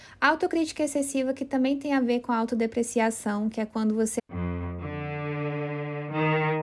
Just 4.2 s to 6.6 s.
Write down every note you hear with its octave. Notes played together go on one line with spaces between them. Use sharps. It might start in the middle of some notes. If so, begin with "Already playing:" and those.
F2
D3
D#3